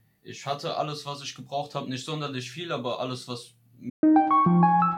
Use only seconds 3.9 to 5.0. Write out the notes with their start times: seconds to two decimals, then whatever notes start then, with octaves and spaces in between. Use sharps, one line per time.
4.03 D#4
4.16 G5
4.31 C#6
4.46 F3
4.63 G#5
4.82 E6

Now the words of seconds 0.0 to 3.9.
Ich hatte alles, was ich gebraucht habe, nicht sonderlich viel, aber alles, was,